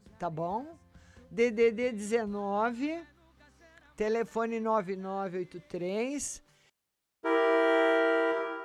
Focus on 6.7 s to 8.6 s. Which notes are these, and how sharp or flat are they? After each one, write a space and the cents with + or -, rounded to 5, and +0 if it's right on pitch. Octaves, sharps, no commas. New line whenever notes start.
E4 +0 G4 +0 A#4 +0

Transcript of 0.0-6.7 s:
tá bom? DDD 19, telefone 9983.